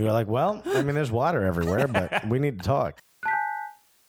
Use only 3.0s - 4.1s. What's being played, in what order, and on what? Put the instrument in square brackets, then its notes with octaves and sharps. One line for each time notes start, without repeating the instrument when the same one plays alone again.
[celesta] F#6
A5
B6
G6
G#5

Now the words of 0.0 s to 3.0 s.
You were like, well, I mean, there's water everywhere, but we need to talk.